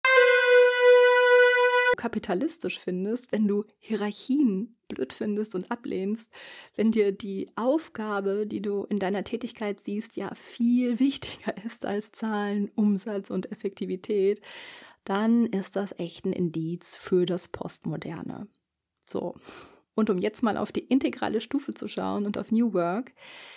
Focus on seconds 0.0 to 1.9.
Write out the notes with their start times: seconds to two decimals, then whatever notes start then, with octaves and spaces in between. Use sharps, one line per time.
0.05 C5
0.16 B4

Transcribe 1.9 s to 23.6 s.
kapitalistisch findest, wenn du Hierarchien blöd findest und ablehnst, wenn dir die Aufgabe, die du in deiner Tätigkeit siehst, ja viel wichtiger ist als Zahlen, Umsatz und Effektivität, dann ist das echt ein Indiz für das Postmoderne. So. Und um jetzt mal auf die integrale Stufe zu schauen und auf New Work,